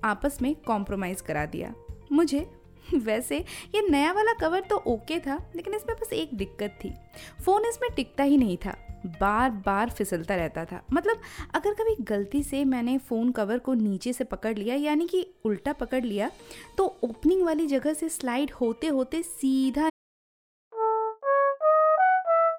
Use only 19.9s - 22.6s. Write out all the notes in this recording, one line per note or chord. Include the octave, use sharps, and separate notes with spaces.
A4
C#5
D#5
F#5
E5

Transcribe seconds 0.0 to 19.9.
आपस में कॉम्प्रोमाइज़ करा दिया। मुझे वैसे, ये नया वाला कवर तो ओके था, लेकिन इसमें बस एक दिक्कत थी। फ़ोन इसमें टिकता ही नहीं था। बार बार फिसलता रहता था। मतलब अगर कभी गलती से मैंने फ़ोन कवर को नीचे से पकड़ लिया, यानी कि उल्टा पकड़ लिया तो ओपनिंग वाली जगह से स्लाइड होते होते सीधा